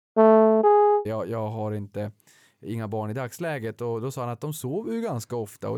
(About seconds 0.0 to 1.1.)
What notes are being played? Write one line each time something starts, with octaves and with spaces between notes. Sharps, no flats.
A3
G#4